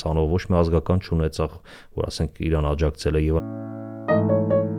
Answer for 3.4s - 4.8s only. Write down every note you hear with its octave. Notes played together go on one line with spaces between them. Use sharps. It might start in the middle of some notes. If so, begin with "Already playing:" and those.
Already playing: A2 C#4
G#2 E3 A3 D#5
C#5
C#5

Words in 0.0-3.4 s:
անող ոչ մի ազգական չունեցող, որ ասենք իրան աջակցել է եւ